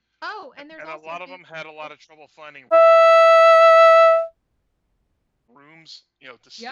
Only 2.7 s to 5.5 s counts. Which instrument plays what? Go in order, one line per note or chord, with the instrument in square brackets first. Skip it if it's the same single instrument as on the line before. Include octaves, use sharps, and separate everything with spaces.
[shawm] E5